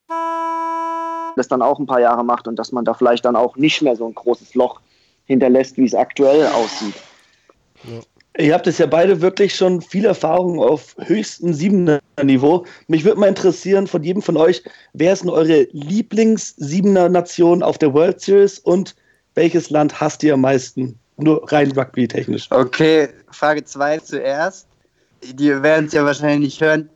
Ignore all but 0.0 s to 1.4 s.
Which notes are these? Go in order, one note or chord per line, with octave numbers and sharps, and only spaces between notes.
E4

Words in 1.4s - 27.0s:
das dann auch ein paar Jahre macht und dass man da vielleicht dann auch nicht mehr so ein großes Loch hinterlässt, wie es aktuell aussieht. Ja. Ihr habt es ja beide wirklich schon viel Erfahrung auf höchstem siebener Niveau. Mich würde mal interessieren von jedem von euch, wer ist denn eure Lieblings-Siebener Nation auf der World Series und welches Land hasst ihr am meisten? Nur rein Rugby-technisch. Okay, Frage 2 zuerst. Die werden es ja wahrscheinlich nicht hören.